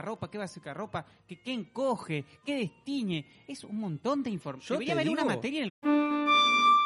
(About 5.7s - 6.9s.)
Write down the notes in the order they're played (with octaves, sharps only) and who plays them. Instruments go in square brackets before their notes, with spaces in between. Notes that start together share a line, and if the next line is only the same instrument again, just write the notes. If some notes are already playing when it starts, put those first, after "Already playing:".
[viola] D4
D6